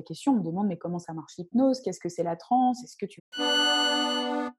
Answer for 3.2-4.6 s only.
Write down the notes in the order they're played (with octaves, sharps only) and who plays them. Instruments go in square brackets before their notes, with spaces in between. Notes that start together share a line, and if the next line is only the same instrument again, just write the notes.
[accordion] B3 D4 [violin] F#6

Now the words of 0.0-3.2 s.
question, on me demande mais comment ça marche l'hypnose? Qu'est-ce que c'est la transe? Est-ce que tu